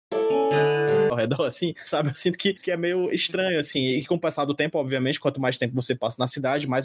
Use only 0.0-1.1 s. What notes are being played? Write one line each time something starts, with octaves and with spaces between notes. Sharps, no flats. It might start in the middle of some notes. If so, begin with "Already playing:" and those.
E4 A4 D5
C#4
D3 B4 D#5
G3 G#3 A4